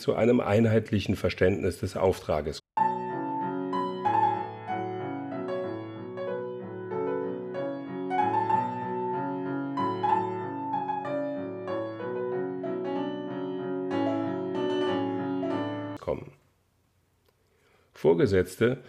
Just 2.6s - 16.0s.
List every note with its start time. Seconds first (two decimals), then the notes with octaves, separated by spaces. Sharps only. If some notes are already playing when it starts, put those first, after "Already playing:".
2.77 B2 F#3 A5
3.10 C#3 E3
3.41 C#3 F#3
3.73 B2 F#3 B5
4.05 A2 F#3 G#5
4.14 A5
4.23 G#5
4.36 A2 E3
4.68 A2 F#3 F#5
5.00 C#3 E3
5.31 B2 F#3 E5
5.48 C#5
5.64 A2 E3
5.96 B2 F#3
6.17 C#5
6.27 B2 F#3 B4
6.60 A2 F#3
6.91 C#3 F#3 A4
7.07 B4
7.22 B2 F#3
7.54 C#3 E3 C#5
7.86 C#3 F#3
8.10 F#5
8.18 A2 F#3 G#5
8.33 A5
8.50 B2 F#3 A5
8.82 B2 F#3
9.13 C#3 F#3
9.46 C#3 E3
9.77 A2 F#3 B5
10.03 G#5
10.09 A2 F#3 A5
10.40 C#3 E3
10.72 C#3 F#3 G#5
10.88 G#5
11.05 C#3 E3 D5
11.36 A2 F#3
11.67 A2 E3 C#5
11.99 B2 F#3 B4
12.15 B4
12.32 C#3 F#3 F#4
12.63 B2 F#3 E4
12.85 C#4
12.95 B2 F#3 D4
13.28 C#3 F#3
13.58 C#3 F#3
13.91 A2 E3 C#4
14.06 E4
14.23 C#3 F#3
14.54 B2 F#3 D4
14.70 D4
14.81 D4
14.86 A2 F#3 C#4
15.18 C#3 F#3
15.43 E4
15.50 A2 E3 D4